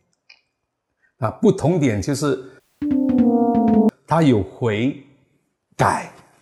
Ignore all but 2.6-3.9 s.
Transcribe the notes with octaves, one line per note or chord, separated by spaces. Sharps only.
D4
C4
B3
A#3
A3
A3
G#3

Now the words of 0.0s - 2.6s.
啊，不同点就是